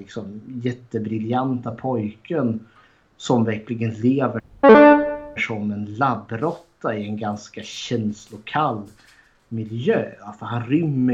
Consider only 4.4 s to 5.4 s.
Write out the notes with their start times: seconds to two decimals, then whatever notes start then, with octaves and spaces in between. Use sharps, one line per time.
4.63 C#4
4.69 A3
4.75 D4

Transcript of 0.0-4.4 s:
liksom jättebriljanta pojken som verkligen lever